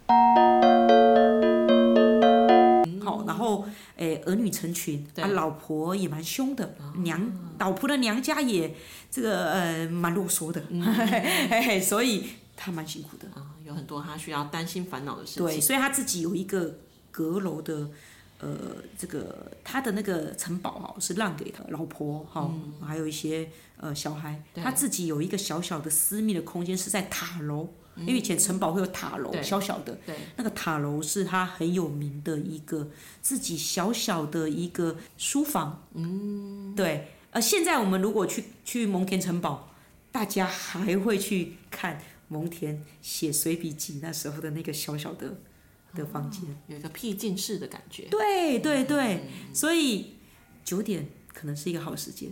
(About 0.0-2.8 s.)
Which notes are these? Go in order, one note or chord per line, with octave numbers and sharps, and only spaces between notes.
A#3 F#5 A#5
F4 D#5 F#5
A#3 C#5 F5
A4 C#5 F5
A#3 D#5
F4 D#5
A#3 C#5
A4 D#5
A#3 C#5 F5
F4 D#5 F#5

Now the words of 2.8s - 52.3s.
好、然后诶儿女成群，他啊老婆也蛮凶的，娘老婆的娘家也这个呃蛮啰嗦的， 嘿嘿所以他蛮辛苦的。啊，有很多他需要担心烦恼的事对，情。所以他自己有一个阁楼的，呃，这个他的那个城堡哈是让给他老婆哈，还有一些呃小孩，他自己有一个小小的私密的空间是在塔楼，因为以前城堡会有塔楼，小小的，对，那个塔楼是他很有名的一个自己小小的一个书房，嗯，对，呃，现在我们如果去去蒙田城堡，大家还会去看蒙田写随笔集那时候的那个小小的的房间。有一个僻静式的感觉。对对对，所以九点可能是一个好时间。